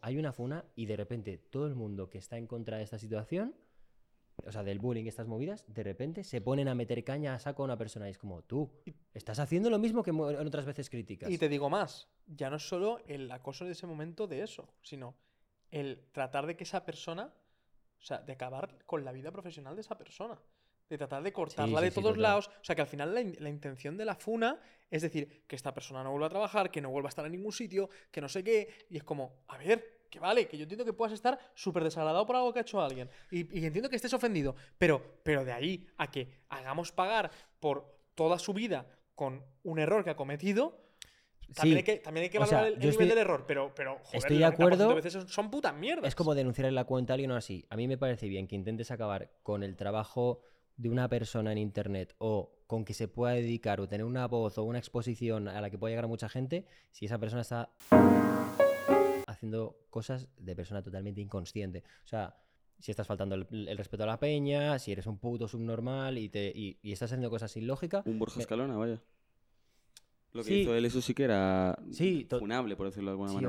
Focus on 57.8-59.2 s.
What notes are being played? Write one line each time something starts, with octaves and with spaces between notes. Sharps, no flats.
G2 B2 G#3 A#3 D#4 F5
C#5
C#4 G4 G#4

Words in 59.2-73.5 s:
haciendo cosas de persona totalmente inconsciente. O sea, si estás faltando el, el respeto a la peña, si eres un puto subnormal y, te, y, y estás haciendo cosas sin lógica. Un Borja me- Escalona, vaya. Lo que Sí. hizo él, eso sí que era Sí, funable, por decirlo de alguna Sí, manera.